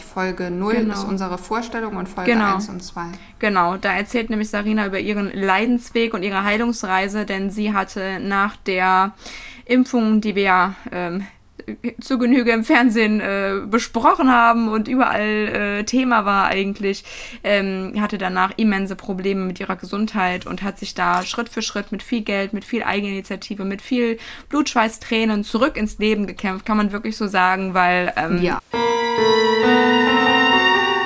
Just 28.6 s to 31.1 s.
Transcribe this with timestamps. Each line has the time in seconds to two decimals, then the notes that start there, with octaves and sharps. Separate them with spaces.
28.73 A#3 B5
29.18 A3 B5
29.62 B3 A#5
30.07 C4
30.17 B3
30.27 C4
30.53 F#4
30.75 G4